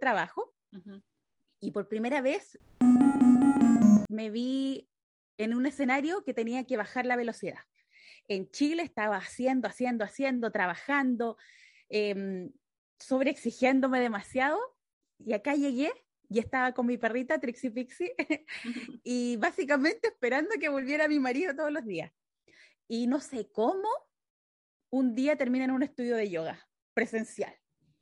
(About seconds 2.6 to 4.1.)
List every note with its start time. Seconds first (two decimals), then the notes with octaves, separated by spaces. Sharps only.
2.81 B3
3.01 C#4
3.21 B3
3.42 C#4
3.61 A#3
3.82 G#3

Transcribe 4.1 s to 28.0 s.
me vi en un escenario que tenía que bajar la velocidad. En Chile estaba haciendo, haciendo, haciendo, trabajando, eh, sobreexigiéndome demasiado. Y acá llegué y estaba con mi perrita Trixie Pixie y básicamente esperando que volviera mi marido todos los días. Y no sé cómo, un día terminé en un estudio de yoga presencial.